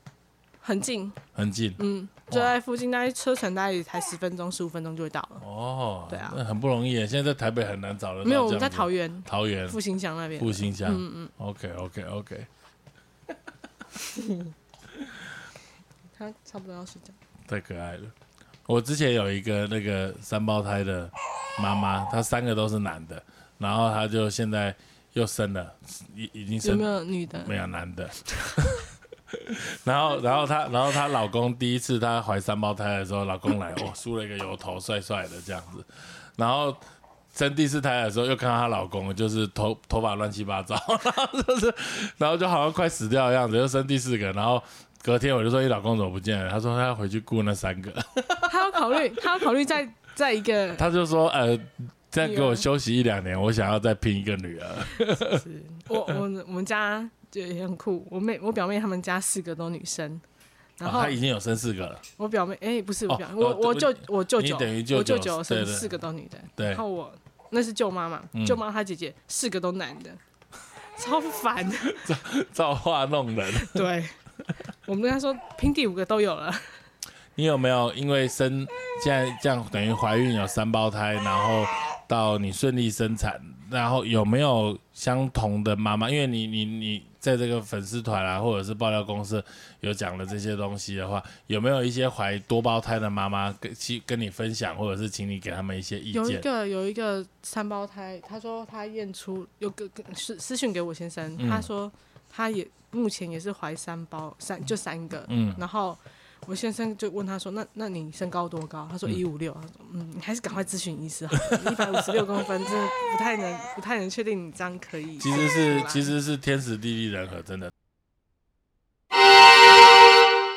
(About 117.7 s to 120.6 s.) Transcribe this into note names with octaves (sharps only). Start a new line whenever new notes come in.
G4 A#4 A#5 C6 E6 F#6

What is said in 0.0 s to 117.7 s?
很近，很近嗯，就在附近，大概车程大概也才十分钟、十五分钟就会到了。哦。对啊那很不容易耶。现在在台北很难找得到。没有，我们在桃园，园桃园复兴乡那边。复兴乡。嗯嗯，OK OK OK，他差不多要睡觉。太可爱了。我之前有一个那个三胞胎的妈妈，她三个都是男的，然后她就现在又生了，已已经生有没有女的？没有男的。然后，然后她，然后她老公第一次她怀三胞胎的时候，老公来，哇，梳了一个油头，帅帅的这样子。然后生第四胎的时候，又看到她老公，就是头头发乱七八糟， 然后就是，然后就好像快死掉的样子，又生第四个。然后隔天我就说：“你老公怎么不见了？”他说：“他要回去顾那三个。他要考虑，他要考虑再再一个 ”他就说：“呃，再给我休息一两年，我想要再拼一个女儿。是我我我们家就也很酷，我妹我表妹她们家四个都女生，然哦”后他已经有生四个了，我表妹哎、不是我表妹，哦我我舅我舅舅我舅舅生四个都女的，对。然后我那是舅妈嘛嗯，舅妈她姐姐四个都男的，超烦。造化弄人。对，我们跟她说拼第五个都有了，你有没有因为生现在这样等于怀孕有三胞胎，然后到你顺利生产，然后有没有相同的妈妈？因为你你你在这个粉丝团啊，或者是爆料公司有讲了这些东西的话，有没有一些怀多胞胎的妈妈跟去跟你分享，或者是请你给他们一些意见有一？个有一个三胞胎，他说他验出有个个私私讯给我先生，嗯他说他也目前也是怀三胞三就三个，嗯然后我先生就问他说：“那那你身高多高？”他说：“一五六。”他说：“嗯，你还是赶快咨询医师好了， 一百五十六公分，真的不太能不太能确定你这样可以。”其实是其实实是天时地利人和，真的。